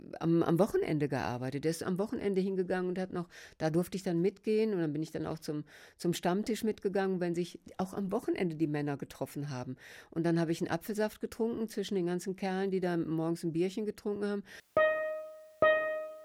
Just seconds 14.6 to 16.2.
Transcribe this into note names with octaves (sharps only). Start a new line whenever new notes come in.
D#5
D#5